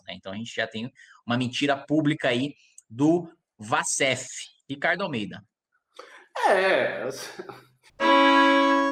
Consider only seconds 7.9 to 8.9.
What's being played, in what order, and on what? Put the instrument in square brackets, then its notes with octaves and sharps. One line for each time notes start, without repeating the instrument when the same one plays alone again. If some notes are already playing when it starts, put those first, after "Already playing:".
[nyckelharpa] C#4 E4 [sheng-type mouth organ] C#5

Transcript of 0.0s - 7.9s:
Né? Então a gente já tem uma mentira pública aí do Vacef. Ricardo Almeida. É, é,